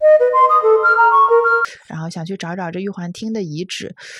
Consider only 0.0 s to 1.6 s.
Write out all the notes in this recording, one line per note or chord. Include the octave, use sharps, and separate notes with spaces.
D#5
B4
C6
D#6
A4
F6
A#5
C#6
A#4
F6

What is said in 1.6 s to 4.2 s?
然后想去找找这玉环厅的遗址，